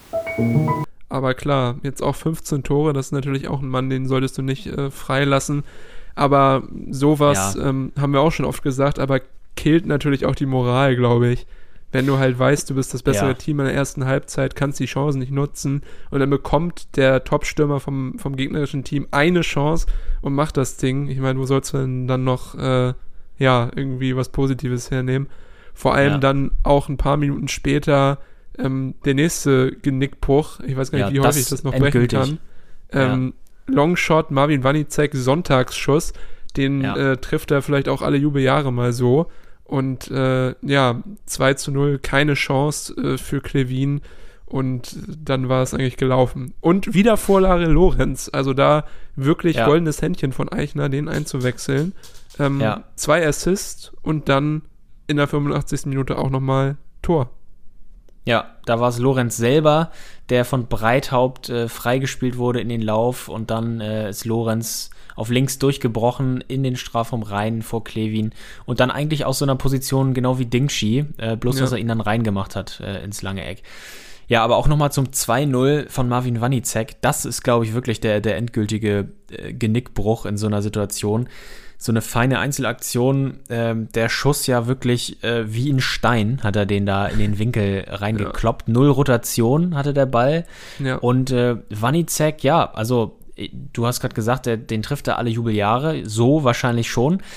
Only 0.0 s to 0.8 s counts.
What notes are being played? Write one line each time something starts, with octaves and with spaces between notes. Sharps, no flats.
E5
C#7
A#2
D#3
B5